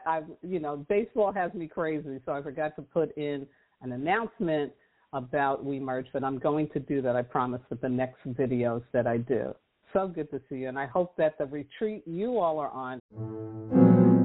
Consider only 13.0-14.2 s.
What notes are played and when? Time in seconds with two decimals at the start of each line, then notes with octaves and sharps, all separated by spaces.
13.13 A2
13.71 A#2 F3 F#3 G#3 B3 C4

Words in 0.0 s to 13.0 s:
I, you know, baseball has me crazy, so I forgot to put in an announcement about We Merge, but I'm going to do that. I promise with the next videos that I do. So good to see you, and I hope that the retreat you all are on